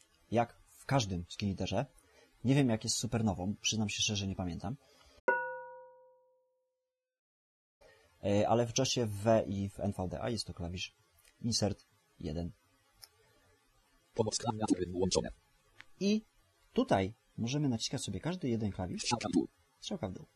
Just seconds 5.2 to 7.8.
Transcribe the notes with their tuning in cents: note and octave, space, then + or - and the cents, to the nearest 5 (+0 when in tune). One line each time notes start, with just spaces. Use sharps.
C5 -40 A#5 +45